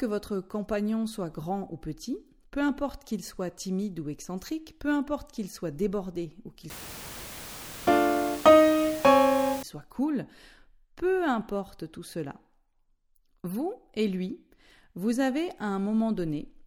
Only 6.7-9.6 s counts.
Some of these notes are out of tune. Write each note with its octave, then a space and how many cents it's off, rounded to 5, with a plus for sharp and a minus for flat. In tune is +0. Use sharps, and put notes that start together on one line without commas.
A3 +0 D4 +0 F4 +0
D#4 +0 D#5 +0
C4 +20 C#5 +0 G#5 +0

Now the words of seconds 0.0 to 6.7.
que votre compagnon soit grand ou petit, peu importe qu'il soit timide ou excentrique, peu importe qu'il soit débordé ou qu'il